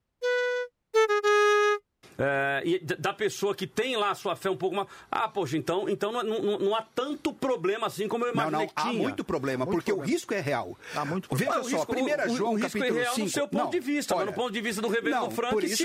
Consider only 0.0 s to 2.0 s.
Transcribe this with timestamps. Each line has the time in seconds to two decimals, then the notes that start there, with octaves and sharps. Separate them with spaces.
0.22 B4
0.94 A4
1.08 G#4
1.23 G#4